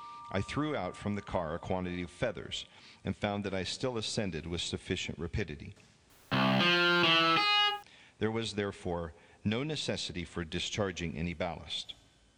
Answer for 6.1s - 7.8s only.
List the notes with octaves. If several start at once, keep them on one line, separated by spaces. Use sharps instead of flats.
C2
F3
E3
G#4